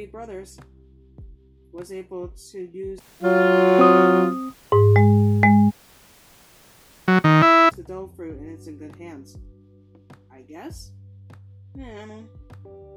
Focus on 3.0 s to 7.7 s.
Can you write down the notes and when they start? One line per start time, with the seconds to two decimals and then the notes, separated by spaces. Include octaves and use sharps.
3.23 F#3 F4
3.79 C4 D#6
4.72 G#2
4.96 G#3
5.43 G#3
7.08 F#3
7.24 D#3
7.42 E4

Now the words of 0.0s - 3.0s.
brothers was able to use